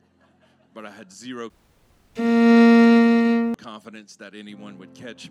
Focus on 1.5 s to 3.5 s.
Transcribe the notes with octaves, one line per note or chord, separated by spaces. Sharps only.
A#3